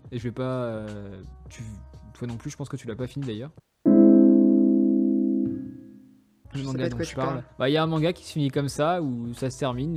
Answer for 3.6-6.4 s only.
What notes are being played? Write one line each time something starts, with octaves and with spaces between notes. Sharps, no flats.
G#3 C4 D4 E4